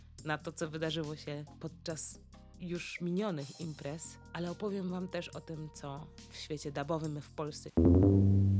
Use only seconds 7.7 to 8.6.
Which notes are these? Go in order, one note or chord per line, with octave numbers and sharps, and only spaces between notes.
E2
F2
F#2
G2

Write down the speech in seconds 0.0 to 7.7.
na to, co wydarzyło się podczas już minionych imprez, ale opowiem Wam też o tym, co w świecie dubowym w Polsce